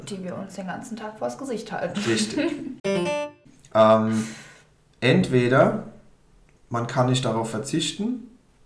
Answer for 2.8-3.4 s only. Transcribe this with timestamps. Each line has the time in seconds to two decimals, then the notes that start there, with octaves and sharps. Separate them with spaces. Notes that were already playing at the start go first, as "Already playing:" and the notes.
2.85 G3
2.95 F3
3.05 D4